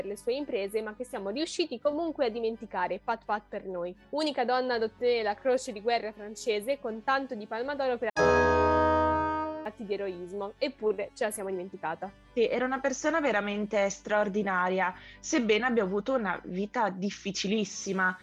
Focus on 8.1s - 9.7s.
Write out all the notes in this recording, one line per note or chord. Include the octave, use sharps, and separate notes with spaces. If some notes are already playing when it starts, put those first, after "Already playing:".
E2 D#4 G#5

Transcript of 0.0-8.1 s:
le sue imprese, ma che siamo riusciti comunque a dimenticare, pat pat per noi. Unica donna ad ottenere la croce di guerra francese con tanto di palma d'oro per